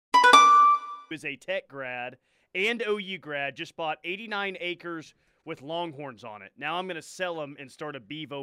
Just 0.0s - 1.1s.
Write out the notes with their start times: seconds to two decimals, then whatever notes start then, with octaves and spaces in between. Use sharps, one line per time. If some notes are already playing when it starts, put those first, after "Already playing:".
0.14 B5
0.24 B4
0.33 D6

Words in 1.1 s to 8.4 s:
is a tech grad and OU grad, just bought 89 acres with Longhorns on it. Now I'm going to sell them and start a Bevo